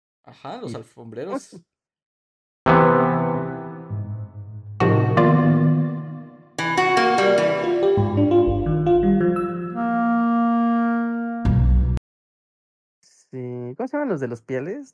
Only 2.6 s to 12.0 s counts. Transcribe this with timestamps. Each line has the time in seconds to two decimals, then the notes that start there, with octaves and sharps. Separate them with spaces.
2.66 C3 E3 B3
3.90 G#2
4.80 A2 C3 F3 D#4 F#4 A#4
5.17 D#3 A#3 B3 F4 D5
6.58 E3
6.77 F#4
6.97 A#3
7.18 G3
7.38 E3
7.64 F4
7.83 G4
7.97 G#2
8.17 D4
8.31 F4
8.47 G1
8.66 D#3
8.86 F4
9.03 G3
9.21 F3
9.36 E6
9.73 A#3
11.45 B1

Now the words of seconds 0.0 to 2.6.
Ajá, los alfombreros.